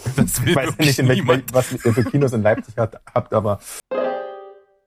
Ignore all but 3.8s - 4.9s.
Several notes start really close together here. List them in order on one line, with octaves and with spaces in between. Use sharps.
C5 G#4 D#5 D5 G4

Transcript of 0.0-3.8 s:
Das will ich weiß nicht, in welch, was ihr für Kinos in Leipzig hat, habt, aber